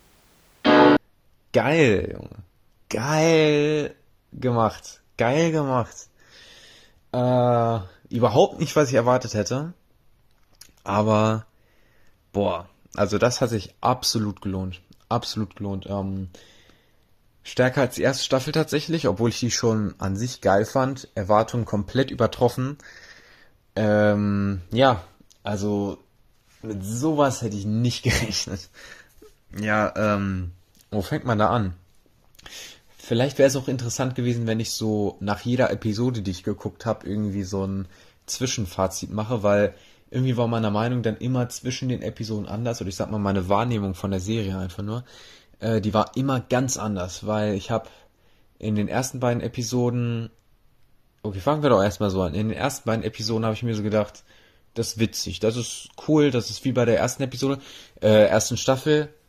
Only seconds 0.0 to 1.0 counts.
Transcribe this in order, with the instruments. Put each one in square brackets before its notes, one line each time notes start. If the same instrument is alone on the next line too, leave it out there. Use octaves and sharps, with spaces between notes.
[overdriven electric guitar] D2 D3 [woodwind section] B2